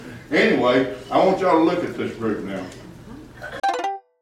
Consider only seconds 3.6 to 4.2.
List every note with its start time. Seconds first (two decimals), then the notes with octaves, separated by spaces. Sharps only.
3.63 G5
3.68 F4
3.74 B4
3.79 F4
3.84 G4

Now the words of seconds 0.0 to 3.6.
Anyway, I want y'all to look at this group now.